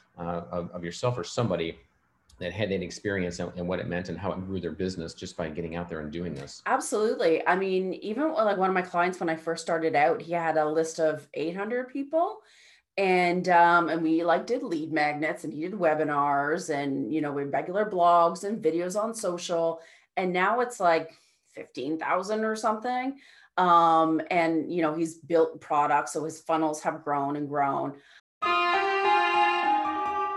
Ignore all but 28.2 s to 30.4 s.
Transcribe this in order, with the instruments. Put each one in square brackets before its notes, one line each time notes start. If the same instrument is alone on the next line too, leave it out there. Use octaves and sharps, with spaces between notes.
[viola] F4 [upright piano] D#6
[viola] G4 [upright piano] G5
[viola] F4 [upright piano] G#5
[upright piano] G#5
[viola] D#4 [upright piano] G#5
[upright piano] D6
[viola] G4
[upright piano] D6